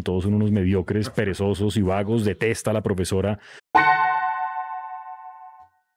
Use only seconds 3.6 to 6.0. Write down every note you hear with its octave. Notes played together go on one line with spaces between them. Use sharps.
F#5 A5 C6 F#6 A#6 C#7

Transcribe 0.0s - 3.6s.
todos son unos mediocres, perezosos y vagos, detesta a la profesora,